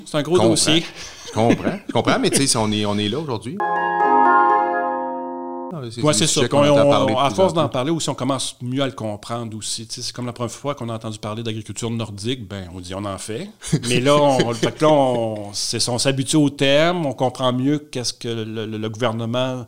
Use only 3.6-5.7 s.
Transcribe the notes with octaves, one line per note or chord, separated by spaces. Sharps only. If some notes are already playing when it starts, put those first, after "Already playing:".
Already playing: F3 G#3 F4 G#5
A#5
F3 G#3 C4 D#4 G#4
F4
G#4